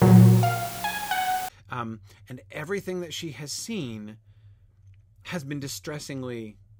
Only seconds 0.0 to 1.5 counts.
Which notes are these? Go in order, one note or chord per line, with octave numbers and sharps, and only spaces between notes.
A#2 F#3
F5
G#5
F#5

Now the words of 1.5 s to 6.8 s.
um, and everything that she has seen has been distressingly